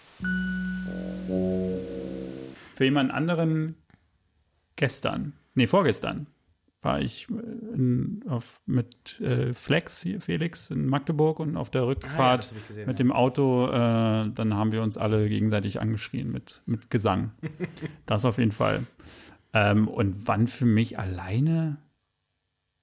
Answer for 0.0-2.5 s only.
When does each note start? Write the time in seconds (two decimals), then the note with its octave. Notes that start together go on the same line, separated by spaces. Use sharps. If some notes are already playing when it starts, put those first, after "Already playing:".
0.20 B1 F#3 F#6
0.85 F1
1.28 F#2
1.71 C2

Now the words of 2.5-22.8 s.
Für jemand anderen gestern, nee, vorgestern war ich äh, in, auf, mit äh, Flex hier, Felix in Magdeburg und auf der Rückfahrt hab ich gesehen, mit ja. dem Auto, äh, dann haben wir uns alle gegenseitig angeschrien mit, mit Gesang. das auf jeden Fall. Ähm, und wann für mich alleine?